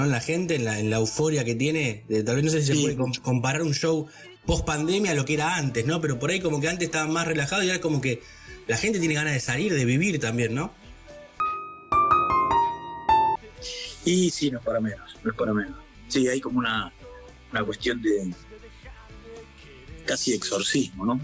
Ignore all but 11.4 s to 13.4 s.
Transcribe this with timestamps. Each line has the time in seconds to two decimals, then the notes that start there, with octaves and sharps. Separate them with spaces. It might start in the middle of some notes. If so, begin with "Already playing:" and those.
Already playing: D#6
11.92 D6
12.11 D#6
12.30 C6
12.51 A#5
13.09 A5